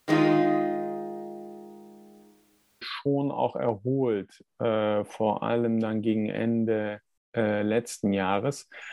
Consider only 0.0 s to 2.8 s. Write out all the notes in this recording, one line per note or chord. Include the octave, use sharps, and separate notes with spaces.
D#3 G#3 B3 D#4 F4